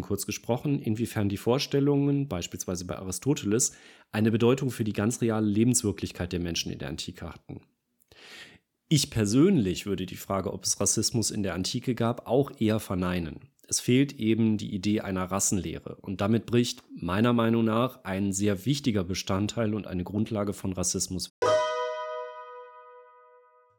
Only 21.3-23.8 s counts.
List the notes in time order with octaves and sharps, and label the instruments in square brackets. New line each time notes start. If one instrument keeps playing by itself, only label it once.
[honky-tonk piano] B4 D#5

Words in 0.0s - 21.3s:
kurz gesprochen, inwiefern die Vorstellungen, beispielsweise bei Aristoteles, eine Bedeutung für die ganz reale Lebenswirklichkeit der Menschen in der Antike hatten. Ich persönlich würde die Frage, ob es Rassismus in der Antike gab, auch eher verneinen. Es fehlt eben die Idee einer Rassenlehre und damit bricht meiner Meinung nach ein sehr wichtiger Bestandteil und eine Grundlage von Rassismus